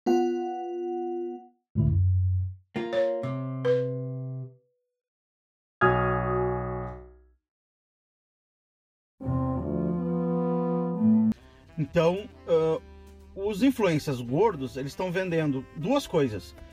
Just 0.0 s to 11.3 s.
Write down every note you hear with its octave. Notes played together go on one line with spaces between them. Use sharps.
B3 F4 F#5
C#2 A2 D3 E4
F#2
A#3 F4
C#5
C3
B4
B1 F#4 G#5 D#6 F6 G#6
E2 C3 C4
D2 F3
B3
A2 A3